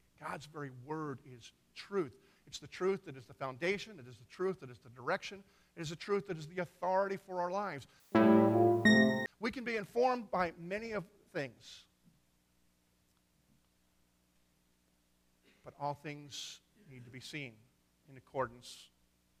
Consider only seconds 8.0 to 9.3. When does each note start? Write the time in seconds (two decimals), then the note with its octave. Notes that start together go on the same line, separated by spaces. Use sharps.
8.15 A2 G3
8.52 F4
8.85 C3 A3 A#6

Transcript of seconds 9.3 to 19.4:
We can be informed by many of things, but all things need to be seen in accordance